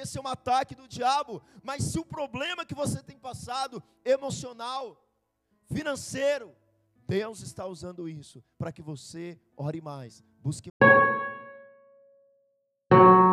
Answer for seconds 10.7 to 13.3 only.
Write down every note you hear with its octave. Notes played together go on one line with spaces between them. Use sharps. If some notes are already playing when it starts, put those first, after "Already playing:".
C#5
F#3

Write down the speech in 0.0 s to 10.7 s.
esse é um ataque do diabo, mas se o problema que você tem passado, emocional, financeiro, Deus está usando isso para que você ore mais, busque